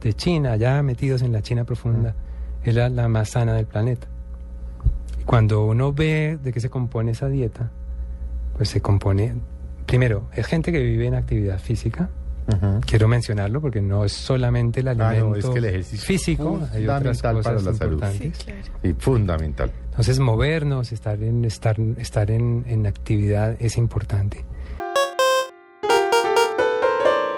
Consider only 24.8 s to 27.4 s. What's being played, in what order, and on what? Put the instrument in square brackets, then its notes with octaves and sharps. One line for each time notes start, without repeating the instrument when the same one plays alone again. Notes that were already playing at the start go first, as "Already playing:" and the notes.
Already playing: [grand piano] F4 G4
[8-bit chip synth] C#5
C5
[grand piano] G#4
[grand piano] F4 G4 [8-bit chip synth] A#4
[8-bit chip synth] A#4
[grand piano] G4 A4
[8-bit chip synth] A#4
[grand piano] A4 B4
A#4 C5
C#5
C5 D5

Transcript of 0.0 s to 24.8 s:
de China, ya metidos en la China profunda, es la, la más sana del planeta. Y Cuando uno ve de qué se compone esa dieta, pues se compone, primero, es gente que vive en actividad física. Quiero mencionarlo porque no es solamente el Ah, alimento no, es que el ejercicio físico, hay otras cosas para la salud. Y fundamental. Entonces movernos, estar en estar estar en, en actividad es importante.